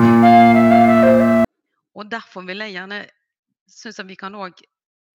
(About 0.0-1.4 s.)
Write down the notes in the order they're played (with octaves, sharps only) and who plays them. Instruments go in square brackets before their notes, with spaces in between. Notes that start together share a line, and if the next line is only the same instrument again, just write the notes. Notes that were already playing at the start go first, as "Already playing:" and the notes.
Already playing: [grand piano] A#2
[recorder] F5
E5
F5
E5
C5
E5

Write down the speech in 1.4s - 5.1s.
Og derfor vil jeg gjerne synes jeg vi kan òg